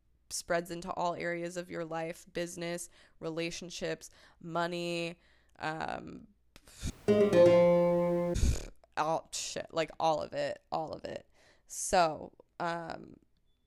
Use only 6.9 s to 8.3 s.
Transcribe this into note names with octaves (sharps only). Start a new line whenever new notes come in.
G#3
G3
F3
F3